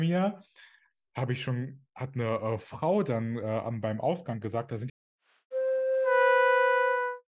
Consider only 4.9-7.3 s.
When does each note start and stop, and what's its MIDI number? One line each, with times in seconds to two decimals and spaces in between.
5.53 6.93 72
6.06 7.16 71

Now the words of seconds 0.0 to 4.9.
mir habe ich schon, hat eine äh, Frau dann äh, am, beim Ausgang gesagt, da sind